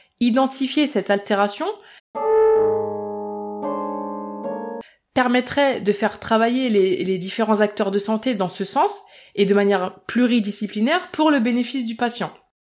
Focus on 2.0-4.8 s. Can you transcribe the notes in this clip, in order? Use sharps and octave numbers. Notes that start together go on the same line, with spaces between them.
G#4 A4 C#5 D5
G#2 C#6
D4 C5 C#5 C6
A#3 C#5